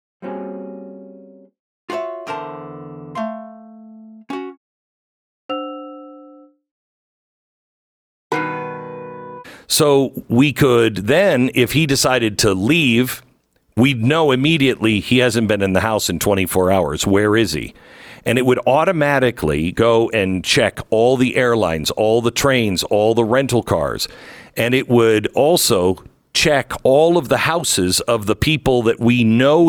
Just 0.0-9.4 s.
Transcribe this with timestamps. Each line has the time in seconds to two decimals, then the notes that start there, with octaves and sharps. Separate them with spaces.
0.22 G3 A#3 C4 C#4 F#4 G#4
1.90 F4 F#4 A#4 C#5 E5
2.27 E2 D3 A#4 C5 A5
3.15 A3 F5 C6
4.30 C#4 F#4
5.49 D4 C5 F#5 E6 F7
8.32 G2 B2 D#3 B4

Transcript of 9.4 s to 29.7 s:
So we could then, if he decided to leave, we'd know immediately he hasn't been in the house in 24 hours. Where is he? And it would automatically go and check all the airlines, all the trains, all the rental cars. And it would also check all of the houses of the people that we know